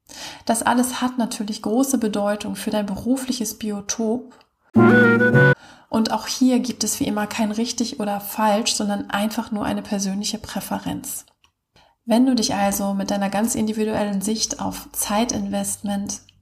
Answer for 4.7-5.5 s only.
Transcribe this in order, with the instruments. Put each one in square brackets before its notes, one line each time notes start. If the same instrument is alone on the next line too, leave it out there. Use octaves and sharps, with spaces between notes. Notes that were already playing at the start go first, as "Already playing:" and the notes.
[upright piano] A#2 G#3 D#4 F#4 [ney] F4
[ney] B4
A#4
B4
[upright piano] C#3 F#3 [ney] B4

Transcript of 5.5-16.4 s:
Und auch hier gibt es wie immer kein richtig oder falsch, sondern einfach nur eine persönliche Präferenz. Wenn du dich also mit deiner ganz individuellen Sicht auf Zeitinvestment,